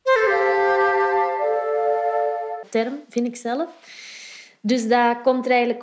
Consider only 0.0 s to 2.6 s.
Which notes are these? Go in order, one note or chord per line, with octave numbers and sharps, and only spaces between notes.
C5
A4
G4 C5 F5 A5
A4 D5 F5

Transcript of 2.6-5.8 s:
term, vind ik zelf. Dus dat komt er eigenlijk